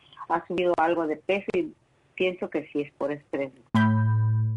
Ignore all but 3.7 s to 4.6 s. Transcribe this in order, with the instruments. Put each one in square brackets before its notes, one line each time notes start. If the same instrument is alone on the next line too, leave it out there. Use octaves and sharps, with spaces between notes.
[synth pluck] A2 B5 G6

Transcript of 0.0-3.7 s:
ha subido algo de peso y pienso que sí es por estrés.